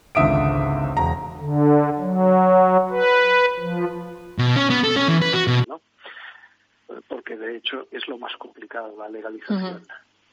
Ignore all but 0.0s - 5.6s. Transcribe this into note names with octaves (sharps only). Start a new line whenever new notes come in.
G#1 C#2 D3 E5 D#6 D7
E1 A#5
D3
F#3
B4
F3
B2
C#4
B3
A4
C#4
E3
B4
F#4
B2